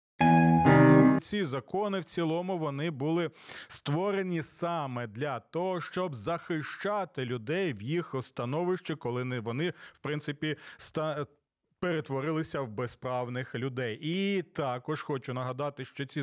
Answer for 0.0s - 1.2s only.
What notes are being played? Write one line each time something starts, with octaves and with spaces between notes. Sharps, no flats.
E2 G#5
C3 D#3 G3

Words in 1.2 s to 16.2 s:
ці закони в цілому вони були створені саме для того, щоб захищати людей в їх становищі, коли вони в принципі перетворилися в безправних людей. І також хочу нагадати, що ці